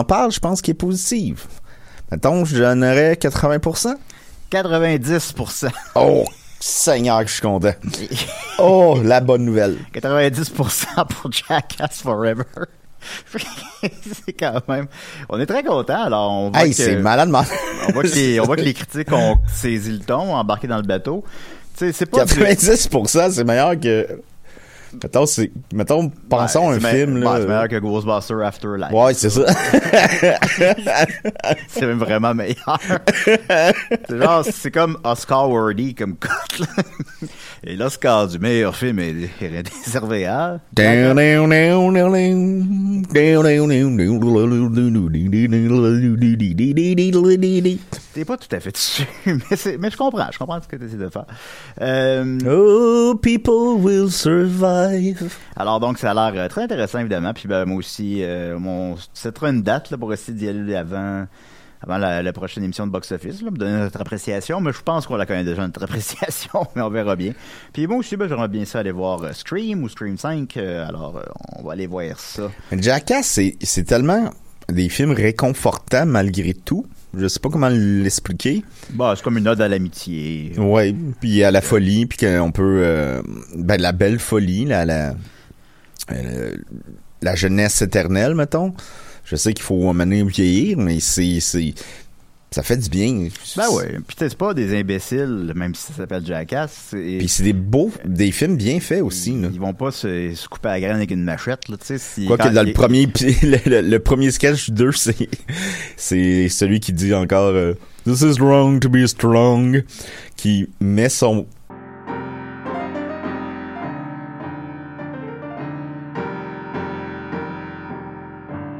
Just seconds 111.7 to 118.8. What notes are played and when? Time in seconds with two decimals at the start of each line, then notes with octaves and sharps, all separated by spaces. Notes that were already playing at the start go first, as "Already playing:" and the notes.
Already playing: F1 F2 C3 G3
112.07 F1 F2 C3 G3 A#4 A#5
112.65 F1 F2 C3 G3 C5 C6
112.74 F5
112.80 D#4 D#5
112.94 D4 D5
113.09 D#4 D#5
113.23 F1 F2 C3 G3 D#4 D#5
113.76 F5
113.82 F1 F2 D3 D#4 D#5
114.40 F1 F2 D3 D#4 D#5
114.98 F1 F2 D3 D4 D5
115.13 C4 C5
115.22 A4
115.28 A#4
115.42 D4 D5
115.50 F5
115.57 F1 F2 D3 D#4 D#5
116.15 F1 F2 D#3 G3 A#4
116.74 F1 F2 D#3 G3
117.32 F1 F2 D#3 G3 A#4
117.90 F1 F2 D#3 G3
118.49 A1 G2 D3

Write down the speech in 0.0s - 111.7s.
parles, je pense qu'il est positive. Mettons, je donnerais 80%. 90%. Oh, Seigneur, que je suis content. Oh, la bonne nouvelle. 90% pour Jackass Forever. c'est quand même... On est très content, alors on voit Hey, que... c'est malade, man. On voit, que les, on voit que les critiques ont saisi le ton, ont embarqué dans le bateau. Tu sais, c'est pas... du- 90%, c'est meilleur que... Mettons, c'est... Mettons, pensons Ouais, un film, ouais, c'est meilleur que Ghostbuster Afterlife. Ouais, c'est ça. c'est même vraiment meilleur. c'est genre, c'est comme Oscar worthy comme cote. Et l'Oscar du meilleur film est, est réservé à. T'es pas tout à fait dessus, mais, je comprends, je comprends ce que tu essaies de faire. Euh, Oh, people will survive. alors donc, ça a l'air euh, très intéressant, évidemment. Puis ben, moi aussi, euh, mon, c'est une date là, pour essayer d'y aller avant, avant la, la prochaine émission de Box Office, là, me donner notre appréciation. Mais je pense qu'on la connaît déjà, notre appréciation, mais on verra bien. Puis moi aussi, ben, j'aimerais bien ça aller voir euh, Scream ou Scream 5. euh, alors, euh, on va aller voir ça. Jackass, c'est tellement des films réconfortants malgré tout. Je sais pas comment l'expliquer. Bah, c'est comme une ode à l'amitié. Ouais, puis à la folie, puis qu'on peut... euh, ben, la belle folie, la, la, euh, la jeunesse éternelle, mettons. Je sais qu'il faut amener vieillir, mais c'est... ça fait du bien. Ben ouais. Puis c'est pas des imbéciles, même si ça s'appelle Jackass. Puis c'est des beaux, des films bien faits aussi. Là. Ils vont pas se, se couper la graine avec une machette, là, tu sais. si- Quoique quand dans le premier, le- le premier sketch 2, c'est, c'est celui qui dit encore euh, This is wrong to be strong, qui met son